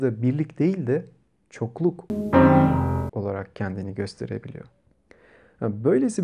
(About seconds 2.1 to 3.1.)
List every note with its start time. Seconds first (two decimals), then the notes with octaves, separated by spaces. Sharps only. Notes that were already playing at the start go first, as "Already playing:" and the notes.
Already playing: G#3
2.33 F#2 D#3 G3 C4
2.67 F1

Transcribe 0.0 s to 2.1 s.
da birlik değil de çokluk